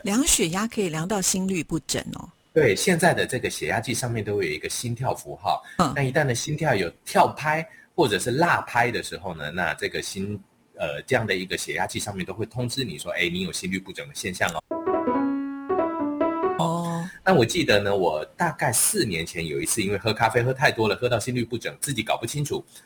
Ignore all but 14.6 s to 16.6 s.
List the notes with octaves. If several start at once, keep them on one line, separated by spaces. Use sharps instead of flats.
E4
F#4
E4
B3
C#4
F#4
E4
D4
E4
F#4